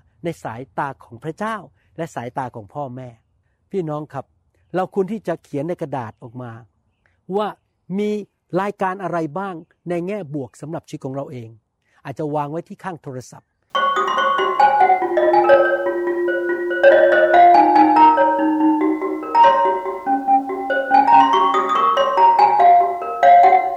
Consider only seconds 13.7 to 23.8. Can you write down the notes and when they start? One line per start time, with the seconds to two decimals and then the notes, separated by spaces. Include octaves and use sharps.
13.75 C5 C#6
13.96 F#4 D#6
14.08 C6
14.17 C5 C#6
14.38 F#4 C6
14.60 C5 G#5
14.80 F#4 F#5
15.02 F4
15.17 D#5
15.23 F4
15.33 G#5
15.44 A#4
15.49 C#5
15.65 C#5
15.86 F4
16.07 F4
16.28 C5
16.49 F4
16.70 C5
16.83 C#5
16.91 F4 D#5
17.12 C5 D#5
17.33 F4 F5
17.54 D#4 G#5
17.75 D#4 G#5
17.96 A#4 A#5
18.17 C#5
18.38 D#4
18.60 D#4
18.81 F#4
19.02 F#4
19.23 A#4
19.35 A#5
19.44 C#5 C6
19.65 F#4
19.85 F#4
20.06 C#4
20.28 C#4
20.49 F#4
20.70 C5
20.91 C#4 G#5
21.07 A#5
21.13 C#4
21.20 C6
21.33 F#4 C#6
21.54 F#4 D#6
21.69 D#6
21.75 A#4 C#6
21.97 C#5 C6
22.17 F#4 A#5
22.39 F#4 G#5
22.59 F#4 F5
22.80 F#4
23.02 A#4
23.23 C#5 F5
23.43 F#4 F#5